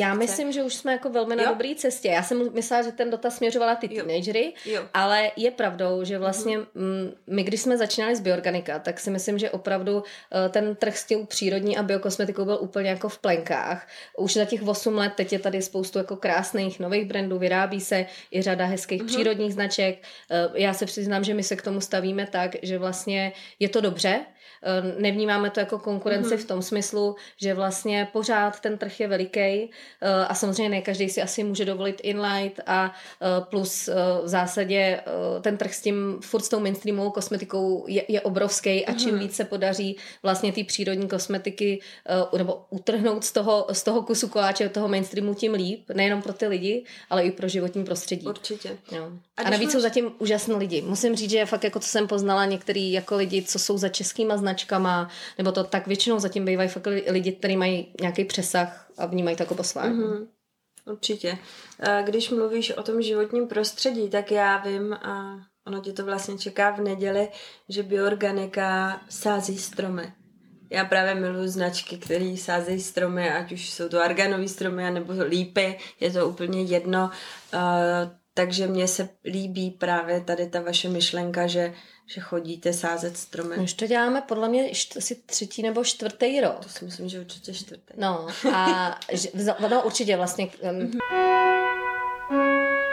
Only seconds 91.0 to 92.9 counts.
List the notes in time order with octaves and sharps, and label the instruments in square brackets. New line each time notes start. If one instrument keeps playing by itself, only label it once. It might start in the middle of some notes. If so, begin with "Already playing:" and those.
Already playing: [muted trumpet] B4
[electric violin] F#4
[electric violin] C#4 [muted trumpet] C#5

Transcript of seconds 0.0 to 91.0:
já myslím, že už jsme jako velmi na Jo. dobré cestě. Já jsem myslela, že ten dotaz směřovala ty teenagery, Jo. ale je pravdou, že vlastně mm, my, když jsme začínali s bioorganika, tak si myslím, že opravdu uh, ten trh s tou přírodní a biokosmetikou byl úplně jako v plenkách. Už za těch 8 let teď je tady spoustu jako krásných nových brandů, vyrábí se i řada hezkých přírodních značek. Uh, já se přiznám, že my se k tomu stavíme tak, že vlastně je to dobře, nevnímáme to jako konkurenci v tom smyslu, že vlastně pořád ten trh je veliký uh, a samozřejmě ne každý si asi může dovolit inlight a uh, plus v zásadě ten trh s tím furt s tou mainstreamovou kosmetikou je, je obrovský a čím víc se podaří vlastně ty přírodní kosmetiky nebo utrhnout z toho, z toho kusu koláče toho mainstreamu tím líp, nejenom pro ty lidi, ale i pro životní prostředí. Určitě. Jo. A A, navíc máš- jsou zatím úžasní lidi. Musím říct, že fakt jako co jsem poznala některý jako lidi, co jsou za českýma značkama, nebo to tak většinou zatím bývají fakt li- lidi, kteří mají nějaký přesah a vnímají to jako poslání. Mm-hmm. Určitě. Když mluvíš o tom životním prostředí, tak já vím, a ono tě to vlastně čeká v neděli, že bioorganika sází stromy. Já právě miluji značky, které sázejí stromy, ať už jsou to arganové stromy nebo lípy, je to úplně jedno. Takže mně se líbí právě tady ta vaše myšlenka, že, že chodíte sázet stromy. My už to děláme podle mě asi třetí nebo čtvrtý rok. To si myslím, že určitě čtvrtý. No a no, určitě vlastně mm-hmm.